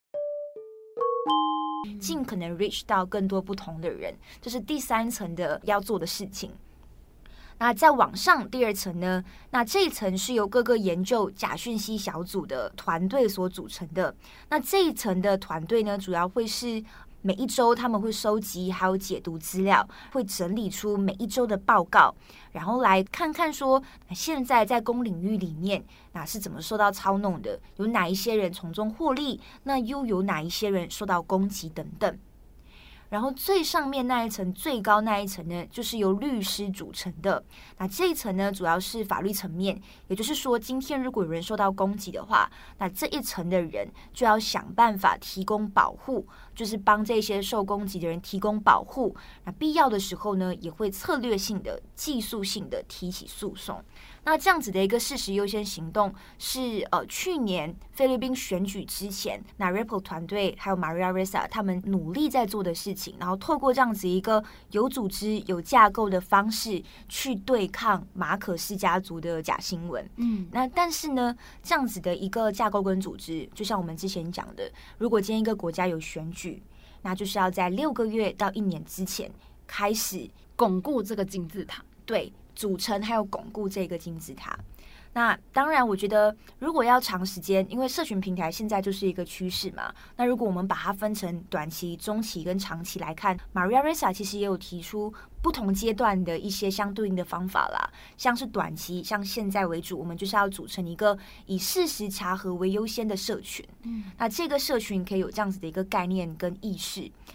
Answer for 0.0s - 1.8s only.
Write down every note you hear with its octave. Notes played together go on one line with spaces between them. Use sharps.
D5
A4
A#4 B4 C#6
D#4 G#5 C6 G7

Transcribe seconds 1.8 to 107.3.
尽可能 reach 到更多不同的人，这是第三层的要做的事情。那再往上第二层呢？那这一层是由各个研究假讯息小组的团队所组成的。那这一层的团队呢，主要会是。每一周他们会收集还有解读资料，会整理出每一周的报告，然后来看看说现在在公领域里面，那是怎么受到操弄的，有哪一些人从中获利，那又有哪一些人受到攻击等等。然后最上面那一层，最高那一层呢，就是由律师组成的。那这一层呢，主要是法律层面，也就是说，今天如果有人受到攻击的话，那这一层的人就要想办法提供保护，就是帮这些受攻击的人提供保护。那必要的时候呢，也会策略性的、技术性的提起诉讼。那这样子的一个事实优先行动是呃，去年菲律宾选举之前，那 Rapport 团队还有 Maria Ressa 他们努力在做的事情，然后透过这样子一个有组织、有架构的方式去对抗马可氏家族的假新闻。嗯，那但是呢，这样子的一个架构跟组织，就像我们之前讲的，如果今天一个国家有选举，那就是要在六个月到一年之前开始巩固这个金字塔。对。组成还有巩固这个金字塔。那当然，我觉得如果要长时间，因为社群平台现在就是一个趋势嘛。那如果我们把它分成短期、中期跟长期来看，Maria Ressa 其实也有提出不同阶段的一些相对应的方法啦。像是短期，像现在为主，我们就是要组成一个以事实查核为优先的社群。嗯，那这个社群可以有这样子的一个概念跟意识。